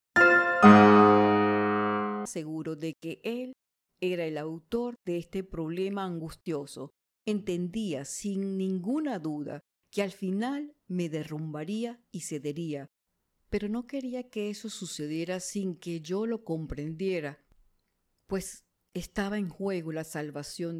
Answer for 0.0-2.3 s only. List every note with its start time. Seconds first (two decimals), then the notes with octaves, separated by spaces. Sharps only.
0.16 F4 C5 F6 A6
0.63 G#2 G#3 F#5 D#6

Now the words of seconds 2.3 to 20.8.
seguro de que Él era el autor de este problema angustioso. Entendía sin ninguna duda que al final me derrumbaría y cedería, pero no quería que eso sucediera sin que yo lo comprendiera, pues estaba en juego la salvación